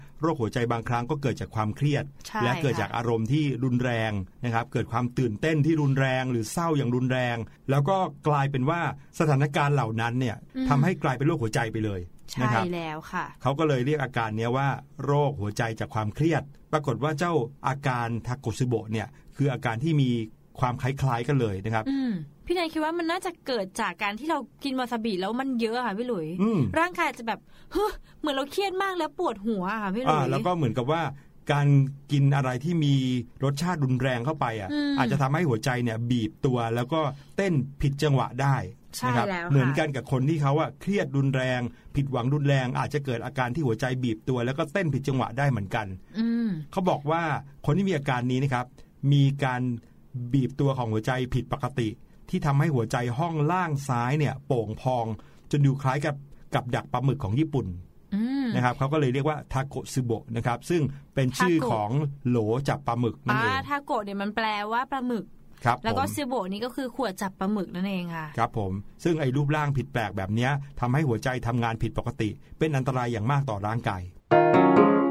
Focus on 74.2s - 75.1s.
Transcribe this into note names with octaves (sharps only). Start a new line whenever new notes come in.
D#3 F4
F#3 C#4
F3 G#3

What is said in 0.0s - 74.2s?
โรคหัวใจบางครั้งก็เกิดจากความเครียดใช่และเกิดค่ะจากอารมณ์ที่รุนแรงนะครับ เกิดความตื่นเต้นที่รุนแรง หรือเศร้าอย่างรุนแรงแล้วก็กลายเป็นว่าสถานการณ์เหล่านั้นเนี่ยทำให้กลายเป็นโรคหัวใจไปเลยนะใช่ครับแล้วค่ะ เขาก็เลยเรียกอาการเนี้ยว่าโรคหัวใจจากความเครียด ปรากฏว่าเจ้าอาการทาโกซิโบะเนี่ยคืออาการที่มีความคล้ายๆกันเลยนะครับอืมพี่แนนคิดว่ามันน่าจะเกิดจากการที่เรากินวาซาบิแล้วมันเยอะค่ะพี่หลุยอืมร่างกายจะแบบเฮ้ยเหมือนเราเครียดมากแล้วปวดหัวอะค่ะพี่หลุอ่ายแล้วก็เหมือนกับว่าการกินอะไรที่มีรสชาติรุนแรงเข้าไปอะอืมอาจจะทำให้หัวใจเนี่ยบีบตัวแล้วก็เต้นผิดจังหวะได้ใช่นะครัแล้วค่ะเหมือนกันกับคนที่เขาอะเครียดรุนแรงผิดหวังรุนแรง อาจจะเกิดอาการที่หัวใจบีบตัว แล้วก็เต้นผิดจังหวะได้เหมือนกันอืมเขาบอกว่าคนที่มีอาการนี้นะครับมีการบีบตัวของหัวใจผิดปกติที่ทำให้หัวใจห้องล่างซ้ายเนี่ย โป่งพองจนดูคล้ายกับกับดักปลาหมึกของญี่ปุ่นอืมนะครับเขาก็เลยเรียกว่าทาโกะซึโบะนะครับ ซึ่งเป็นชื่อทาโกะของโหลจับปลาหมึกนั่นอ่าเองทาโกะเนี่ยมันแปลว่าปลาหมึกครับแล้วก็ผมซิโบะนี่ก็คือขวดจับปลาหมึกนั่นเองค่ะ ครับผมซึ่งไอ้รูปร่างผิดแปลกแบบเนี้ยทำให้หัวใจทำงานผิดปกติ เป็นอันตรายอย่างมากต่อร่างกาย